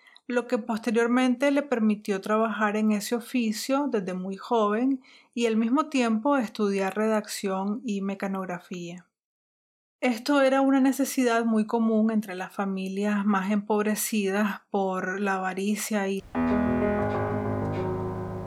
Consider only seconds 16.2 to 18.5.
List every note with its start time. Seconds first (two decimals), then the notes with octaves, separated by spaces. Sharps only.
16.35 E2
16.51 G#3
16.67 B2
16.82 G#3
16.98 G#1
17.14 G#1
17.29 G#1
17.45 G#1
17.61 D#3
17.77 F#3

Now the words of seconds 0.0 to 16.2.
lo que posteriormente le permitió trabajar en ese oficio desde muy joven y al mismo tiempo estudiar redacción y mecanografía. Esto era una necesidad muy común entre las familias más empobrecidas por la avaricia y